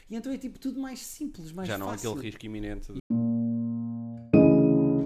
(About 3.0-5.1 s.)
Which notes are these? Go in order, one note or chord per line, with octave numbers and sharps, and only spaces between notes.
A#2
D2 C#3 E3 C#4 D#5 D#7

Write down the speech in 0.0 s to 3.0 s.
E então é tipo tudo mais simples, mais Já não há fácil. aquele risco iminente de...